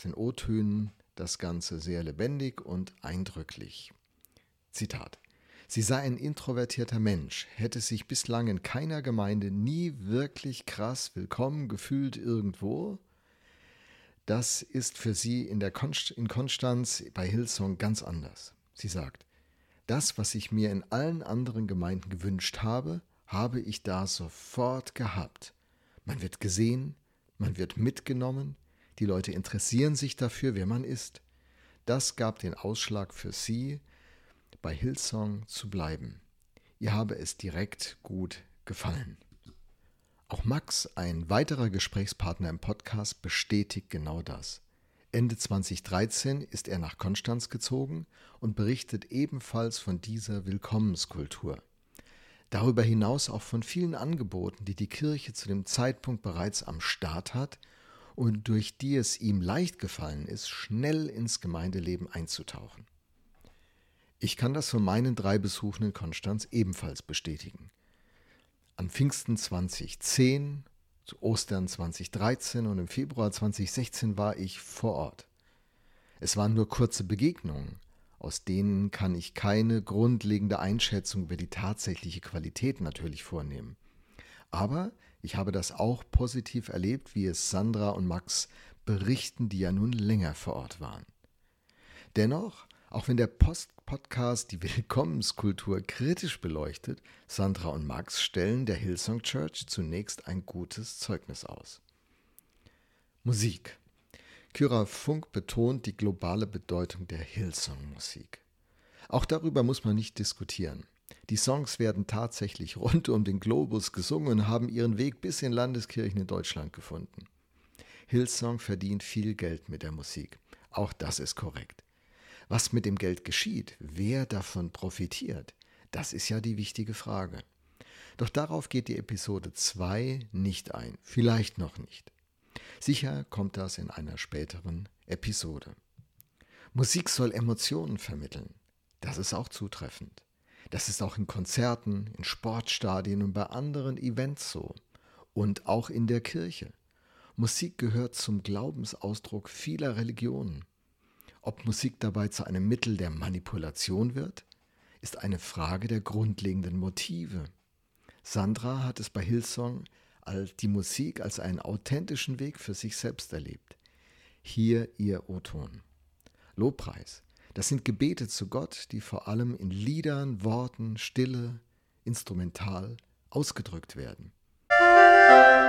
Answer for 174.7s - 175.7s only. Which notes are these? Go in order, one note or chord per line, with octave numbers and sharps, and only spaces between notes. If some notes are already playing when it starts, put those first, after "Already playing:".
Already playing: D5 F5
F4
G4
G4
C4 E5 G5
C4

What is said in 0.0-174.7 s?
in O-Tönen das Ganze sehr lebendig und eindrücklich. Zitat. Sie sei ein introvertierter Mensch, hätte sich bislang in keiner Gemeinde nie wirklich krass willkommen gefühlt irgendwo. Das ist für sie in, der Konst in Konstanz bei Hillsong ganz anders. Sie sagt, das, was ich mir in allen anderen Gemeinden gewünscht habe, habe ich da sofort gehabt. Man wird gesehen, man wird mitgenommen, die Leute interessieren sich dafür, wer man ist. Das gab den Ausschlag für sie, bei Hillsong zu bleiben. Ihr habe es direkt gut gefallen. Auch Max, ein weiterer Gesprächspartner im Podcast, bestätigt genau das. Ende 2013 ist er nach Konstanz gezogen und berichtet ebenfalls von dieser Willkommenskultur. Darüber hinaus auch von vielen Angeboten, die die Kirche zu dem Zeitpunkt bereits am Start hat und durch die es ihm leicht gefallen ist, schnell ins Gemeindeleben einzutauchen. Ich kann das von meinen drei Besuchen in Konstanz ebenfalls bestätigen. An Pfingsten 2010, zu Ostern 2013 und im Februar 2016 war ich vor Ort. Es waren nur kurze Begegnungen, aus denen kann ich keine grundlegende Einschätzung über die tatsächliche Qualität natürlich vornehmen. Aber ich habe das auch positiv erlebt, wie es Sandra und Max berichten, die ja nun länger vor Ort waren. Dennoch auch wenn der Post Podcast die Willkommenskultur kritisch beleuchtet, Sandra und Max stellen der Hillsong Church zunächst ein gutes Zeugnis aus. Musik. Kyra Funk betont die globale Bedeutung der Hillsong-Musik. Auch darüber muss man nicht diskutieren. Die Songs werden tatsächlich rund um den Globus gesungen und haben ihren Weg bis in Landeskirchen in Deutschland gefunden. Hillsong verdient viel Geld mit der Musik. Auch das ist korrekt. Was mit dem Geld geschieht, wer davon profitiert, das ist ja die wichtige Frage. Doch darauf geht die Episode 2 nicht ein, vielleicht noch nicht. Sicher kommt das in einer späteren Episode. Musik soll Emotionen vermitteln. Das ist auch zutreffend. Das ist auch in Konzerten, in Sportstadien und bei anderen Events so. Und auch in der Kirche. Musik gehört zum Glaubensausdruck vieler Religionen. Ob Musik dabei zu einem Mittel der Manipulation wird, ist eine Frage der grundlegenden Motive. Sandra hat es bei Hillsong die Musik als einen authentischen Weg für sich selbst erlebt. Hier ihr O-Ton. Lobpreis. Das sind Gebete zu Gott, die vor allem in Liedern, Worten, Stille, instrumental ausgedrückt werden.